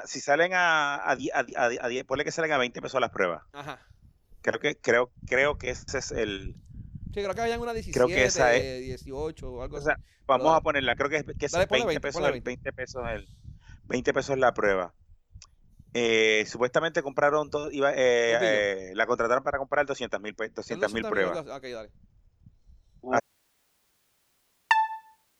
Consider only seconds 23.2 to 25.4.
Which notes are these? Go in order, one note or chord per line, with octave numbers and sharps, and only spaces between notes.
A5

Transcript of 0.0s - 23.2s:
si salen a, a, a, a, ponle que salen a 20 pesos las pruebas. Ajá. Creo que, creo, creo que ese es el, Sí, creo que habían una 17, Creo que esa es- 18 o algo o así. sea, vamos Pero- a ponerla, creo que es, que es Dale, 20, ponle 20, pesos, ponle el 20 pesos el 20 pesos la prueba. Eh, supuestamente compraron todo, iba, eh, eh, la contrataron para comprar 200 mil 200 mil pruebas. Ok, dale. Ah,